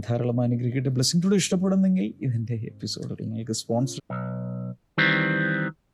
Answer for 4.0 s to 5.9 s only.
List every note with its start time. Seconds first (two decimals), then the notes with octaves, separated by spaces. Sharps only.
4.10 B1
4.98 D#3 E3 G3 C4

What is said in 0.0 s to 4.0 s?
ധാരാളം അനുഗ്രഹിക്കട്ടെ. ബ്ലെസ്സിംഗ് ടുഡേ ഇഷ്ടപ്പെടുന്നെങ്കിൽ ഇതിന്റെ എപ്പിസോഡ് നിങ്ങൾക്ക് സ്പോൺസർ